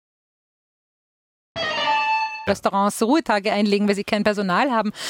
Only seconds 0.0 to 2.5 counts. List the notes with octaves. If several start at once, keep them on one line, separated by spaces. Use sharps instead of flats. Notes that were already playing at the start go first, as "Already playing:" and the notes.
E5
D#5
A#5
D5
A5